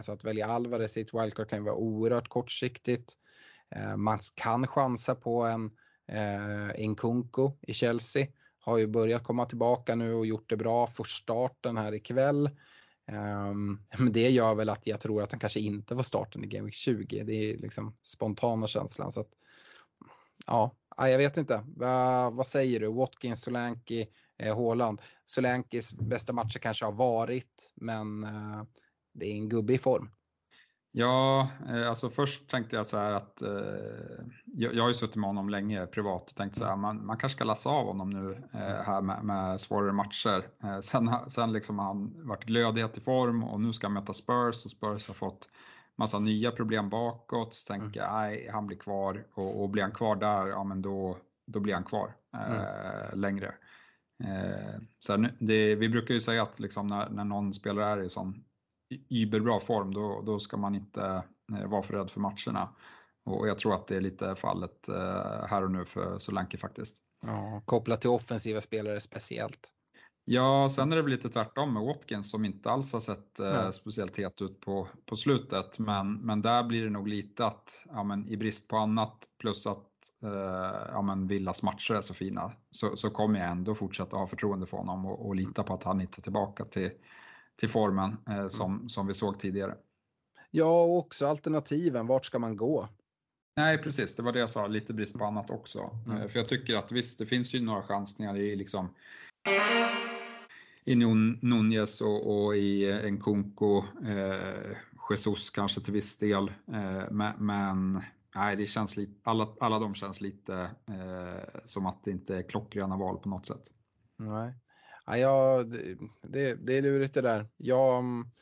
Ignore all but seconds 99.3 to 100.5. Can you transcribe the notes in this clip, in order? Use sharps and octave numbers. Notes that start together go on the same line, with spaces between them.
G3
G#3
A#3